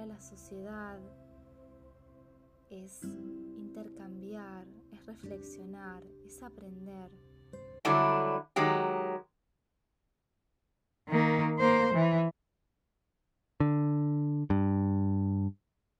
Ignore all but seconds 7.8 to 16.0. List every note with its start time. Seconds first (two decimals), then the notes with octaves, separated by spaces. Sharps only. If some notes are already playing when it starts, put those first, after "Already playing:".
7.85 D3 F#3 G3 A3 D4 E4
8.56 D#3 F#3 G#3 G4
11.09 D#3 A#3
11.58 A#3 C5
11.94 E3
13.60 D3
14.50 G2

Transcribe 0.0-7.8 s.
la sociedad es intercambiar, es reflexionar, es aprender.